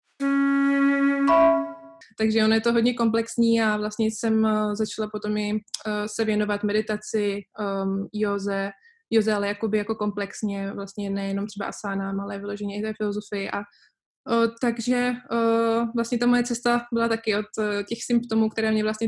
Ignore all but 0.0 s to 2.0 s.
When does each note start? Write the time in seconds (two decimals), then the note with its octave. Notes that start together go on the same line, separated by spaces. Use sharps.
0.20 C#4
1.27 E5 B5 C#6